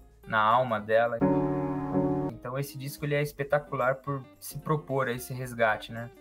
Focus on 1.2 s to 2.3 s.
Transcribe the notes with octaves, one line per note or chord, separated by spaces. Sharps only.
F#2 D3 F#3
F#2 D3 F#3